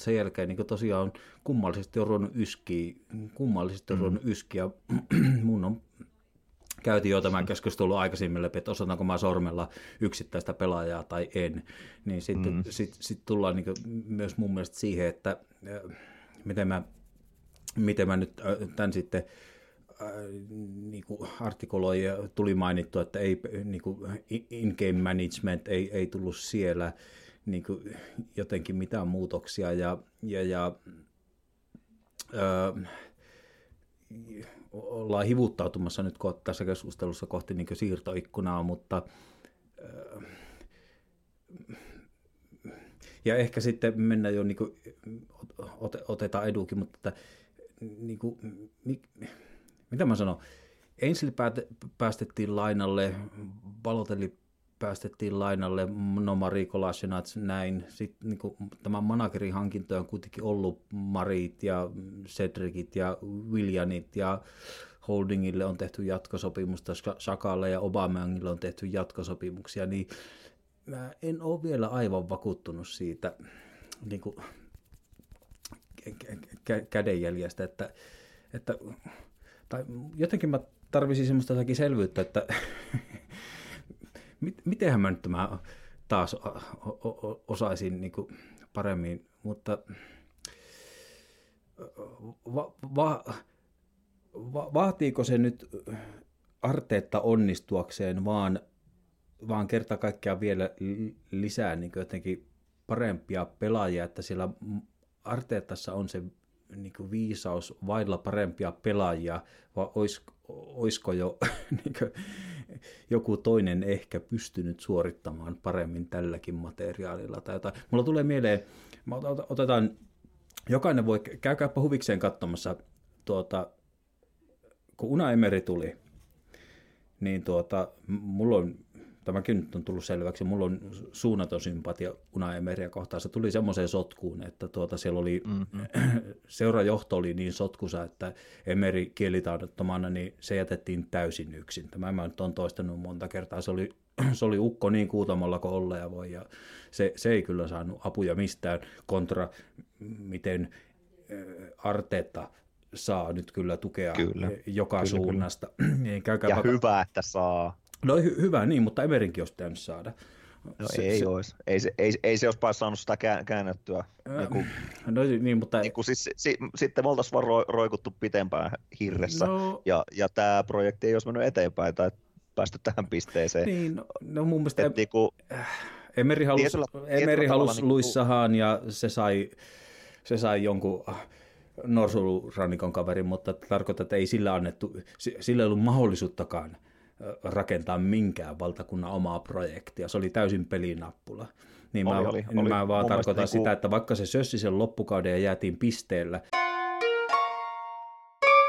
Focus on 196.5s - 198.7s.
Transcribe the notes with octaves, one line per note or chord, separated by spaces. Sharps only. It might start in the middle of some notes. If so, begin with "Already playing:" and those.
F4 F#5
A#4
F5 A#5 C#6
C#5 D6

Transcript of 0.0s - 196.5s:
sen jälkeen niin tosiaan kummallisesti on ruvennut yskiä, kummallisesti on mm. ruvennut yskiä, mun on käytiin jo tämän keskustelun aikaisemmin läpi, että osataanko mä sormella yksittäistä pelaajaa tai en, niin sitten mm. sit, sit tullaan niin myös mun mielestä siihen, että miten mä, miten mä nyt äh, tämän sitten äh, niin kuin artikuloi ja tuli mainittu, että ei, niin kuin in-game management ei, ei tullut siellä niin kuin jotenkin mitään muutoksia ja, ja, ja äh, ollaan hivuttautumassa nyt tässä keskustelussa kohti niin siirtoikkunaa, mutta äh, ja ehkä sitten mennään jo, niin kuin, otetaan edukin, mutta että, niin kuin, mitä mä sanon, Ainsley päästettiin lainalle, Balotelli päästettiin lainalle, no Mari näin. Sitten niin kuin, tämän managerin hankintoja on kuitenkin ollut Marit ja Cedricit ja Willianit ja Holdingille on tehty jatkosopimusta, Shakalle ja Obamangille on tehty jatkosopimuksia, niin mä en ole vielä aivan vakuuttunut siitä niin kuin, kädenjäljestä, että, että tai jotenkin mä tarvisin semmoista selvyyttä, että mitenhän mä nyt tämä taas osaisin niin kuin paremmin, mutta va, va, va, vaatiiko se nyt Arteetta onnistuakseen vaan, vaan kerta kaikkiaan vielä lisää niin jotenkin parempia pelaajia, että siellä Arteettassa on se niin kuin viisaus vailla parempia pelaajia, vai olis, olisiko jo niin kuin, joku toinen ehkä pystynyt suorittamaan paremmin tälläkin materiaalilla tai jotain. Mulla tulee mieleen, otetaan, jokainen voi, käykääpä huvikseen katsomassa, tuota, kun Una Emeri tuli, niin tuota, mulla on tämäkin nyt on tullut selväksi, mulla on suunnaton sympatia Una Emeria kohtaan. Se tuli semmoiseen sotkuun, että tuota, siellä oli, mm-hmm. seurajohto oli niin sotkusa, että Emeri kielitaidottomana, niin se jätettiin täysin yksin. Tämä mä nyt on toistanut monta kertaa. Se oli, se oli ukko niin kuutamolla kuin olla ja voi, ja se, se ei kyllä saanut apuja mistään kontra, miten Arteetta saa nyt kyllä tukea kyllä, joka kyllä, suunnasta. Kyllä. Niin ja hyvä, että saa. No hy- hyvä niin, mutta Emerinkin olisi pitänyt saada. No se, ei se, olisi. Ei se, ei, ei se olisi saanut sitä käännettyä. Niin kuin, no niin, mutta... Niin kuin siis, si, sitten me oltaisiin vaan ro, roikuttu pitempään hirressä, no... ja, ja tämä projekti ei olisi mennyt eteenpäin tai päästy tähän pisteeseen. Niin, no, no mun mielestä... Et, niin kuin, Emeri halusi, tietyllä, Emeri halusi niin Luissahaan ja se sai, se sai jonkun Norsulurannikon kaverin, mutta tarkoittaa, että ei sillä annettu, sillä ei ollut mahdollisuuttakaan– rakentaa minkään valtakunnan omaa projektia. Se oli täysin pelinappula. Niin oli, mä, oli, niin oli, mä vaan tarkoitan niin sitä, että vaikka se sössi sen loppukauden ja jäätiin pisteellä